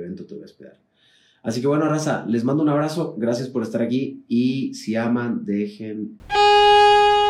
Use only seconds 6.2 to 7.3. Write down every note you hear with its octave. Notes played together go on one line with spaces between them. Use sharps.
G#4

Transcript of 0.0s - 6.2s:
evento te voy a hospedar. Así que bueno, raza, les mando un abrazo, gracias por estar aquí y si aman, dejen